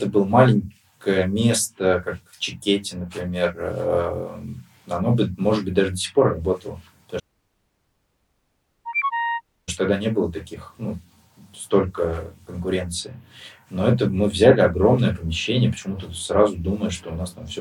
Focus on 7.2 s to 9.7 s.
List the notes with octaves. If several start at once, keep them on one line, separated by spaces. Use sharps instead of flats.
A#5
D7
C#6
A#5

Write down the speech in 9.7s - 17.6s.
что тогда не было таких, ну, столько конкуренции. Но это мы взяли огромное помещение, почему-то сразу думая, что у нас там все